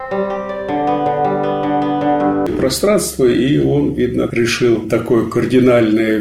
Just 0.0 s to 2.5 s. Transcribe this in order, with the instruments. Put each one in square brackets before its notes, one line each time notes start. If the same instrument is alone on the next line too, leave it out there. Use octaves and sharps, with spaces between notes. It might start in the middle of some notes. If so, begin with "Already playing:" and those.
Already playing: [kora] C4
G3
G4
D5
D3
B3
D3
G3
B3
D3
B3
D3
G2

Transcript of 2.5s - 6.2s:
пространство, и он, видно, решил такое кардинальное